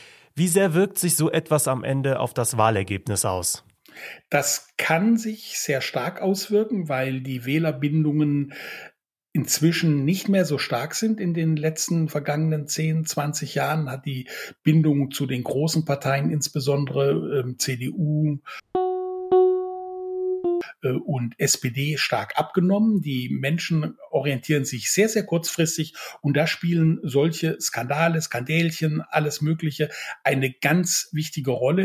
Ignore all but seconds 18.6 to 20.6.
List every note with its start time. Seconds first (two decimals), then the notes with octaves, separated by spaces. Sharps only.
18.75 F#4
19.32 F#4
20.44 F4